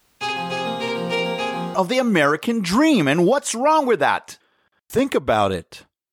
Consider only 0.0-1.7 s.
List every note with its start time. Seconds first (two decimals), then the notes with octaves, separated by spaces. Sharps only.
0.21 C3 G#4
0.36 F3
0.50 C3 G#4
0.65 A#3
0.79 C3 A#4
0.95 F3
1.10 C3 A#4
1.25 A#3
1.39 C3 G#4
1.53 F3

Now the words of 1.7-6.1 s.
of the American dream. And what's wrong with that? Think about it.